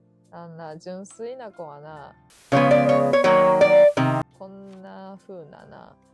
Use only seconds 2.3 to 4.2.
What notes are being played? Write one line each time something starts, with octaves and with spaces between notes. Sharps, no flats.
C#3 F3 G#3 B3 C#5
D5
C#5
C#5
D#3 F#3 A#3 C#5
D5
C3 D#3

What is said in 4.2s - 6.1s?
こんな風なな、